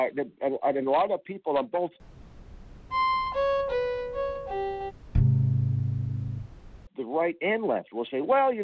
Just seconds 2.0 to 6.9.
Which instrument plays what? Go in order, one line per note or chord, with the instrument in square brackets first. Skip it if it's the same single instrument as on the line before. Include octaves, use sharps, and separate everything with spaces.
[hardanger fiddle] C6
C#5
B4
C#5
G4
[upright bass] G#2 C3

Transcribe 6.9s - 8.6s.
the right and left will say, "Well, you